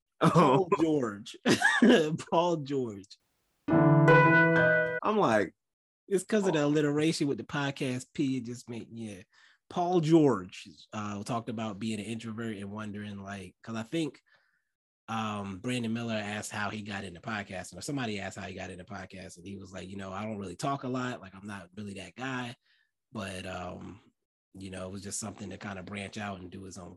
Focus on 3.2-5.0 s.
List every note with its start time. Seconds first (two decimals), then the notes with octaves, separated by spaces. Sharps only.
3.68 D3 E3 D4
4.08 B4
4.25 E3
4.56 D#5 G6